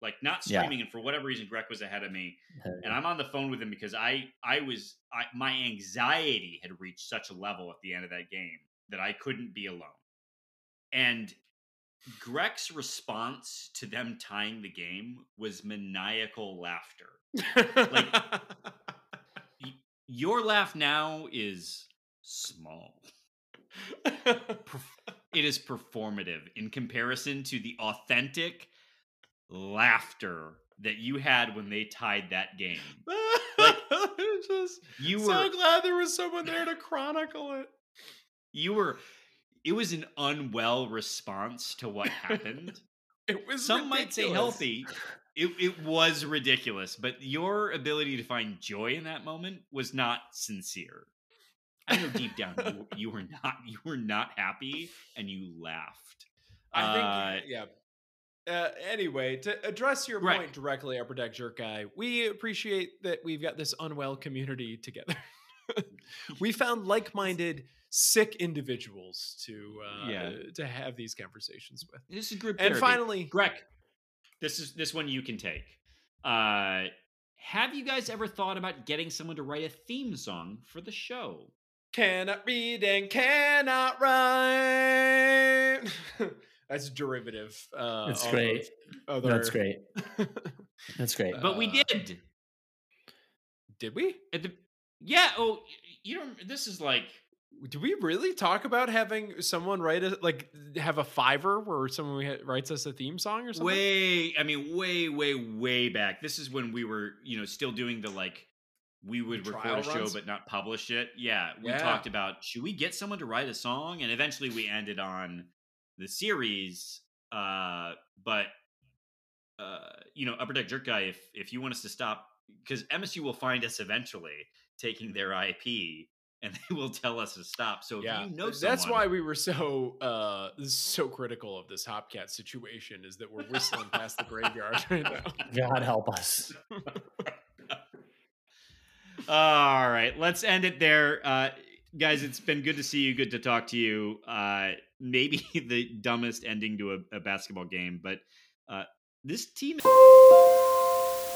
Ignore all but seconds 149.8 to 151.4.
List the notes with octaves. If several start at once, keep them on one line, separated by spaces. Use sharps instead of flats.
C5
F5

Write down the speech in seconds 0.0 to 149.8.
like not Yeah. streaming, and for whatever reason, Greg was ahead of me. and I'm on the phone with him because I I was I, my anxiety had reached such a level at the end of that game that I couldn't be alone. And Greg's response to them tying the game was maniacal laughter. like Your laugh now is small. It is performative in comparison to the authentic laughter that you had when they tied that game. just You were so glad there was someone there to chronicle it. you were it was an unwell response to what happened It was some might say healthy it, it was ridiculous but your ability to find joy in that moment was not sincere i know deep down you, you were not you were not happy and you laughed I think, yeah. Uh, anyway, to address your Right. point directly, Upper Deck Jerk Guy, we appreciate that we've got this unwell community together. we found like-minded, sick individuals to uh, Yeah. to have these conversations with. this is group And therapy. finally, greg this is this one you can take uh have you guys ever thought about getting someone to write a theme song for the show cannot read and cannot write. That's derivative. Uh, That's great. of That's other- great. That's great. but we Uh, did Did we? At the yeah. Oh, you don't. This is like Did we really talk about having someone write a like have a Fiverr where someone writes us a theme song or something? way. I mean, way, way, way back. This is when we were, you know, still doing the like. We would record a show but not publish it. Yeah, we Yeah. talked about should we get someone to write a song, and eventually we ended on the series. Uh, but uh, you know, Upper Deck Jerk Guy, if if you want us to stop, because MSU will find us eventually taking their IP, and they will tell us to stop. So if yeah, you know, that's why we were so uh so critical of this Hopcat situation is that we're whistling past the graveyard right now. God help us. All right, let's end it there. Uh, guys, it's been good to see you. Good to talk to you. Uh, maybe the dumbest ending to a, a basketball game, but uh, this team